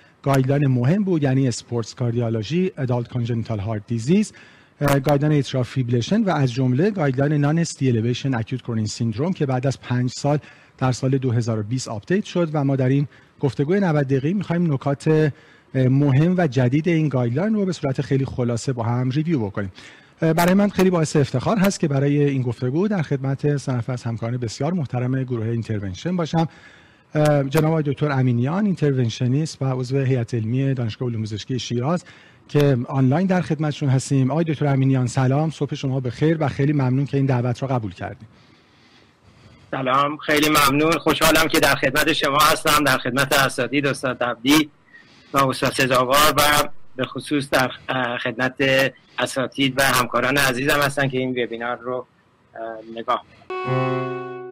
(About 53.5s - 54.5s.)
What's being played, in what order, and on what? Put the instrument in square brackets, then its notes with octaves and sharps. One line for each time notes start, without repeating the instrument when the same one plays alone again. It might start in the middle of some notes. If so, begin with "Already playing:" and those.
Already playing: [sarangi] F#4
[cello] C3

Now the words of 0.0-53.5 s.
guideline مهم بود یعنی sports cardiology adult congenital heart disease guideline atrial fibrillation و از جمله guideline non-ST elevation acute coronary syndrome که بعد از پنج سال در سال 2020 update شد و ما در این گفتگوی 90 دقیقه‌ای می‌خوایم نکات مهم و جدید این guideline رو به صورت خیلی خلاصه با هم review بکنیم. برای من خیلی باعث افتخار هست که برای این گفتگو در خدمت سنف از همکاران بسیار محترم گروه intervention باشم. جناب دکتر امینیان interventionist و عضو هیئت علمی دانشگاه علوم پزشکی شیراز که آنلاین در خدمتشون هستیم. آقای دکتر امینیان سلام. صبح شما بخیر و خیلی ممنون که این دعوت را قبول کردین. سلام. خیلی ممنون. خوشحالم که در خدمت شما هستم در خدمت اساتید استاد عبدی و استاد سزاوار و به خصوص در خدمت اساتید و همکاران عزیزم هستن که این وبینار رو نگاه